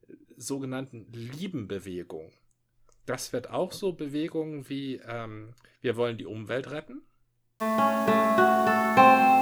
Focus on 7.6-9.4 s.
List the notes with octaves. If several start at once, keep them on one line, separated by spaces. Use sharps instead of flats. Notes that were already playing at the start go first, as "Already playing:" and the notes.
Already playing: A3
C#4
A3
F#4
A4
C4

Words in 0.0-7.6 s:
sogenannten Liebenbewegung. Das wird auch so Bewegungen wie ähm, wir wollen die Umwelt retten